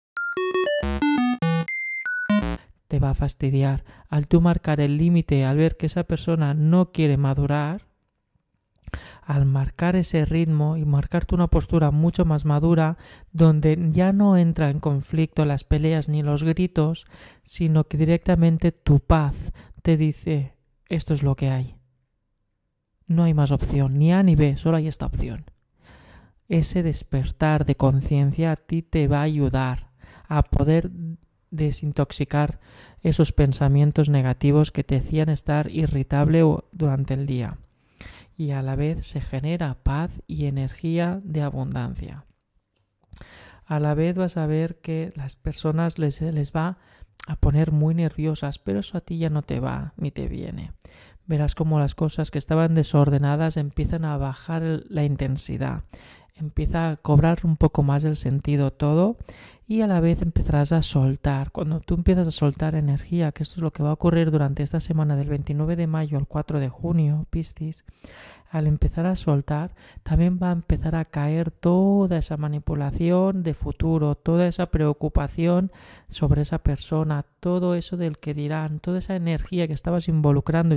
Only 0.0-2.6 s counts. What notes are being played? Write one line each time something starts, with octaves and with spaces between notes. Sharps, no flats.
F6
F#4
F#4
D5
C#2
D4
B3
E3
C7
F#6
G#3
A#1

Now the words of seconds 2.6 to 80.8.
te va a fastidiar. Al tú marcar el límite, al ver que esa persona no quiere madurar, al marcar ese ritmo y marcarte una postura mucho más madura, donde ya no entra en conflicto las peleas ni los gritos, sino que directamente tu paz te dice esto es lo que hay. No hay más opción, ni A ni B, solo hay esta opción. Ese despertar de conciencia a ti te va a ayudar a poder desintoxicar esos pensamientos negativos que te hacían estar irritable durante el día y a la vez se genera paz y energía de abundancia. A la vez vas a ver que las personas les, les va a poner muy nerviosas, pero eso a ti ya no te va ni te viene. Verás como las cosas que estaban desordenadas empiezan a bajar la intensidad, empieza a cobrar un poco más el sentido todo y a la vez empezarás a soltar. Cuando tú empiezas a soltar energía, que esto es lo que va a ocurrir durante esta semana del 29 de mayo al 4 de junio, Piscis, al empezar a soltar, también va a empezar a caer toda esa manipulación de futuro, toda esa preocupación sobre esa persona, todo eso del que dirán, toda esa energía que estabas involucrando y